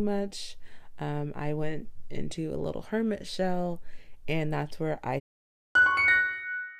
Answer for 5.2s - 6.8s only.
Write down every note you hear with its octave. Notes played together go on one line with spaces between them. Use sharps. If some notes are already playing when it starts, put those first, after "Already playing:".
F#6
C#6
C#7
A#6